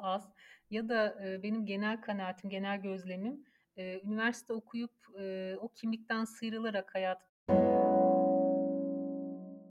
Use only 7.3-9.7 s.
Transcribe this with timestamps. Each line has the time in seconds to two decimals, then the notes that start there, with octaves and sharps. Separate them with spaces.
7.48 F#3 G#3 B3 C#4 E4 A4